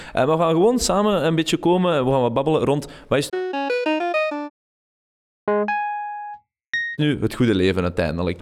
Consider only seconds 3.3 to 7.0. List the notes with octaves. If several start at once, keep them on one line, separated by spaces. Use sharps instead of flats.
F#4
C#4
B4
D#4
F4
D#5
D4
G#3
G#5
A#6